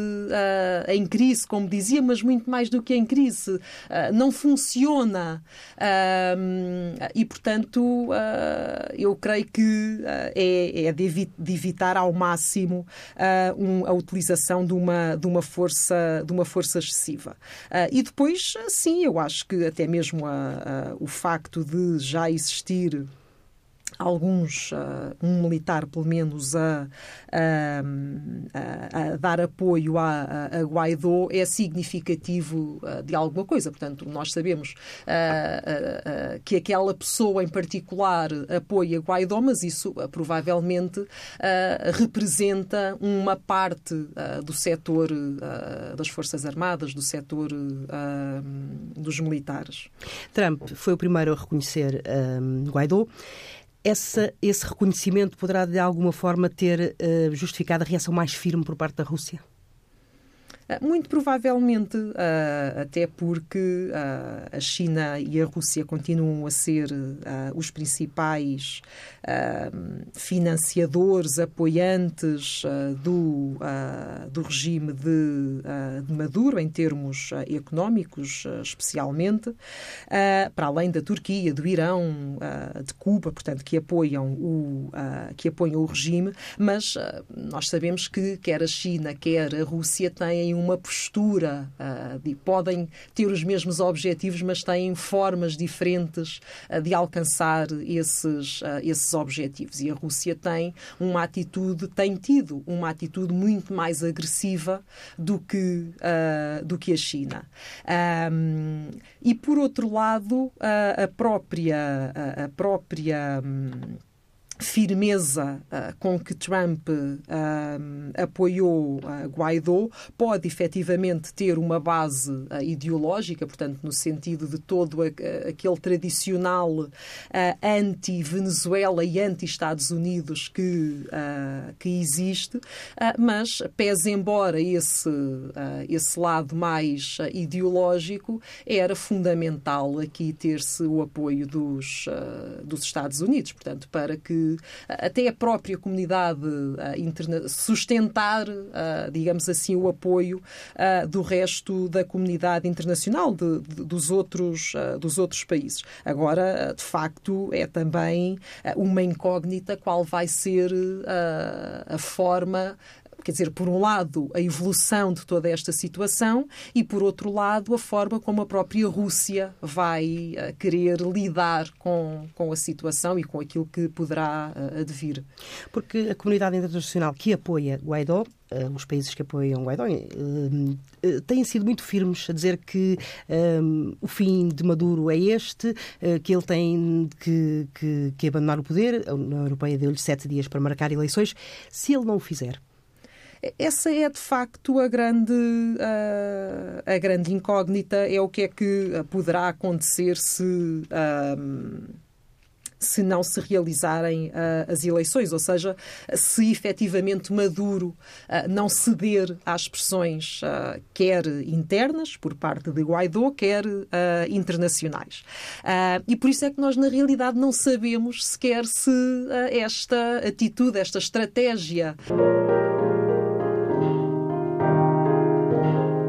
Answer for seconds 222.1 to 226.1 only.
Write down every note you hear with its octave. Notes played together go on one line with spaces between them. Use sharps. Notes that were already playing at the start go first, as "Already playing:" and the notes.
Already playing: A#2 F3 G#3 C5 D#5
A#4 C#5
G4 A#4
A#2 F3 G#3 F4 G#4
G4 A#4
F4 G#4
G#4
C3 D#3 G3 D#4 G4
D#4
F4
C3 D#3 G3 D#4 G4
F4 G#4
C3 D#3 G3 G4 A#4
G#4 C5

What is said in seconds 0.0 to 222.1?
uh, em crise, como dizia, mas muito mais do que em crise. Uh, não funciona. Uh, e, portanto, eu creio que é, é de, evitar ao máximo um, a utilização de uma, de uma, força, de uma força excessiva. e depois, sim, eu acho que até mesmo a, a, o facto de já existir alguns, uh, um militar pelo menos, a, a, a dar apoio a, a, Guaidó é significativo uh, de alguma coisa. Portanto, nós sabemos uh, que aquela pessoa em particular apoia Guaidó, mas isso provavelmente representa uma parte do setor das Forças Armadas, do setor dos militares. Trump foi o primeiro a reconhecer Guaidó. Essa, esse reconhecimento poderá, de alguma forma, ter uh, justificado a reação mais firme por parte da Rússia? Ah, muito provavelmente, uh, até porque uh, a China e a Rússia continuam a ser os principais financiadores, apoiantes do, do regime de, de, Maduro, em termos económicos, especialmente, para além da Turquia, do Irão, de Cuba, portanto, que apoiam o, que apoiam o regime, mas nós sabemos que quer a China, quer a Rússia têm uma postura, uh, de, podem ter os mesmos objetivos, mas têm formas diferentes uh, de alcançar esses, uh, esses objetivos. E a Rússia tem uma atitude, tem tido uma atitude muito mais agressiva do que, do que a China. Um, e por outro lado, a própria, a própria um, firmeza uh, com que Trump uh, apoiou uh, Guaidó pode efetivamente ter uma base ideológica, portanto, no sentido de todo a, aquele tradicional anti-Venezuela e anti-Estados Unidos que, que existe, mas, pese embora esse, esse lado mais ideológico, era fundamental aqui ter-se o apoio dos, dos Estados Unidos, portanto, para que até a própria comunidade uh, sustentar, uh, digamos assim, o apoio do resto da comunidade internacional, de, de, dos, outros, dos outros países. Agora, de facto, é também uma incógnita qual vai ser a forma quer dizer, por um lado, a evolução de toda esta situação e, por outro lado, a forma como a própria Rússia vai uh, querer lidar com, com a situação e com aquilo que poderá uh, advir. Porque a comunidade internacional que apoia Guaidó uh, os países que apoiam Guaidó têm sido muito firmes a dizer que o fim de Maduro é este, que ele tem que, que, que abandonar o poder. A União Europeia deu-lhe sete dias para marcar eleições. Se ele não o fizer, essa é de facto a grande, uh, a grande incógnita, é o que é que poderá acontecer se. Uh, se não se realizarem uh, as eleições, ou seja, se efetivamente Maduro uh, não ceder às pressões uh, quer internas, por parte de Guaidó, quer internacionais. e por isso é que nós, na realidade, não sabemos sequer se esta atitude, esta estratégia